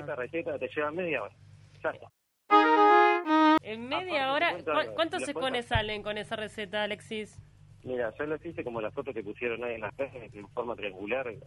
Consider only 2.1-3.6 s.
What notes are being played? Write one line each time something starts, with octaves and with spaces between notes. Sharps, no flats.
D#4 G#4
A#4
G#4
F4
D#4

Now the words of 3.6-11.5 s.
En media Aparte, hora, te cuento ¿cu- algo, ¿cuántos escones salen con esa receta, Alexis? Mira, yo hice como la foto que pusieron ahí en las redes, en forma triangular,